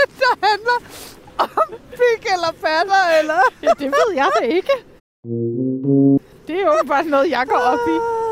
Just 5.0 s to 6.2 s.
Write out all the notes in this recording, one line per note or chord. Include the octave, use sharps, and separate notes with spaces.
A#2
C3
C#3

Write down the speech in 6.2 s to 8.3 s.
Det er jo bare noget, jeg går op i.